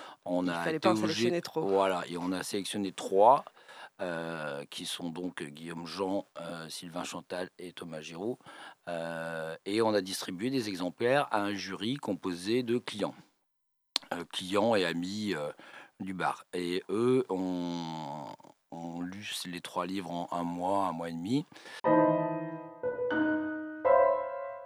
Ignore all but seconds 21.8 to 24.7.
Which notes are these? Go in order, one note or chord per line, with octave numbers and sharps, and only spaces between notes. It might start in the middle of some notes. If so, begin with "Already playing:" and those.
D#3 E3 C5 D#5 A5 B5
B4
D#4 F#6
C5 C#5 E5 F5 B5 C6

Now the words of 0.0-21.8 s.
on Il a fallait été pas en obligé- sélectionner trop. Voilà, et on a sélectionné trois euh, qui sont donc Guillaume Jean, euh, Sylvain Chantal et Thomas Giraud. Euh, et on a distribué des exemplaires à un jury composé de clients, clients et amis du bar. Et eux ont, ont lu les trois livres en un mois, un mois et demi.